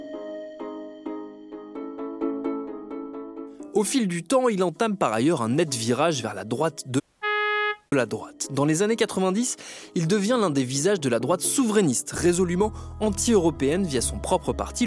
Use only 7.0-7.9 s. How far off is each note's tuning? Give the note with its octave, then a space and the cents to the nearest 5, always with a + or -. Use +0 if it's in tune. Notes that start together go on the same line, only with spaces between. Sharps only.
G#4 +15